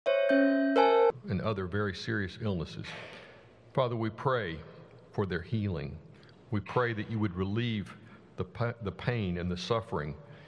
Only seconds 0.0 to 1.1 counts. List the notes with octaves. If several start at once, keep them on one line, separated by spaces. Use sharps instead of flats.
C5 C#5 E5
C#4 E5 G6
A#4 C5 G#5 A5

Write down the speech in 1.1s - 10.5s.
and other very serious illnesses. Father, we pray for their healing. We pray that you would relieve the, the pain and the suffering